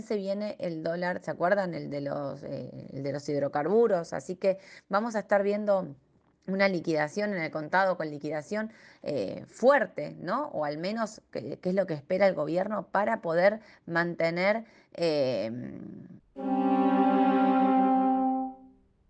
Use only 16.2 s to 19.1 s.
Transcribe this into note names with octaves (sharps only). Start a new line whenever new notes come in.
G3 C4 C#4